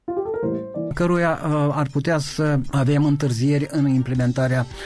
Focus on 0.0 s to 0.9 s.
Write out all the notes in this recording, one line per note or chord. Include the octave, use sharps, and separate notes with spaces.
F4
G4
A4
A#4
A1 A2 G3 A#3 C5
E3 A#3 D5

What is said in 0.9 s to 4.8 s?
căruia ar putea să avem întârzieri în implementarea